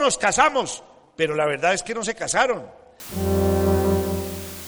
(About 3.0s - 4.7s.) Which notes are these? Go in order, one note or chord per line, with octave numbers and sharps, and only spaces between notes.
F2 G3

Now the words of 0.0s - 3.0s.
nos casamos, pero la verdad es que no se casaron.